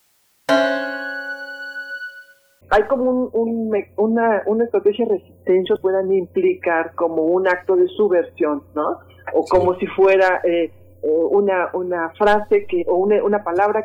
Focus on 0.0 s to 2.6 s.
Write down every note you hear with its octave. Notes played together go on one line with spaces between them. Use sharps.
C#4 C5 E5 F#6